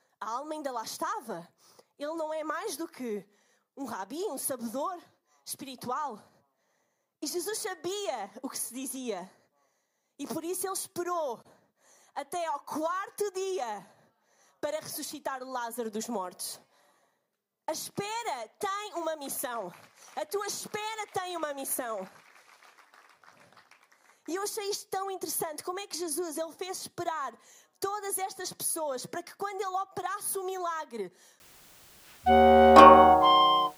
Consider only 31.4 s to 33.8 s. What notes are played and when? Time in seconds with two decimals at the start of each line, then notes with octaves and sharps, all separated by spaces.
32.26 D#2 F#5
32.76 D#3 F#3
33.22 C6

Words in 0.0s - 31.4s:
A alma ainda lá estava. Ele não é mais do que um rabi, um sabedor espiritual. E Jesus sabia o que se dizia. E por isso ele esperou até ao quarto dia para ressuscitar Lázaro dos mortos. A espera tem uma missão. A tua espera tem uma missão. E eu achei isto tão interessante. Como é que Jesus ele fez esperar todas estas pessoas para que quando ele operasse o milagre,